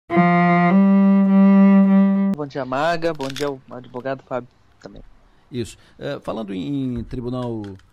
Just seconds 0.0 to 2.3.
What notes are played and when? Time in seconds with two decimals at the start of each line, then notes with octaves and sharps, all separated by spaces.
0.11 F3
0.70 G3
1.29 G3
1.88 G3